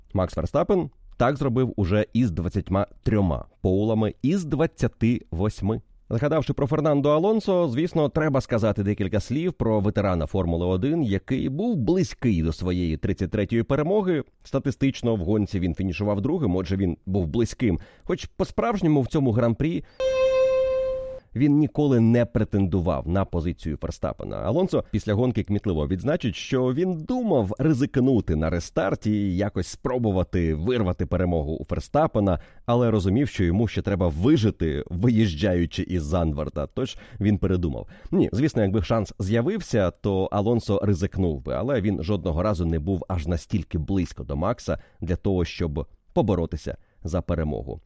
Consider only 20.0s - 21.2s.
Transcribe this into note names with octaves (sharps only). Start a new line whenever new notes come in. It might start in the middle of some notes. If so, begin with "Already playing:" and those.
Already playing: C5